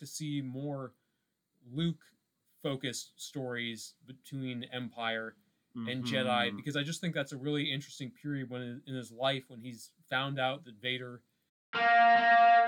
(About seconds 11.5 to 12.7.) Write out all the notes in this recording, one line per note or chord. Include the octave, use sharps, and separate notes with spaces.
A#3
A#3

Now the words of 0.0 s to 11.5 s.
to see more Luke focused stories between Empire and Jedi Mhm. because I just think that's a really interesting period when in his life when he's found out that Vader